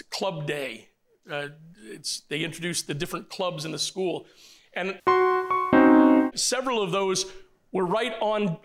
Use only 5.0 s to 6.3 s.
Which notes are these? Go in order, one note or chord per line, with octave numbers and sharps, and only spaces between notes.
F#4 C6
C#6
C4 C#4 D#4 F#4 C5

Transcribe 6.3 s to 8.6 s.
several of those were right on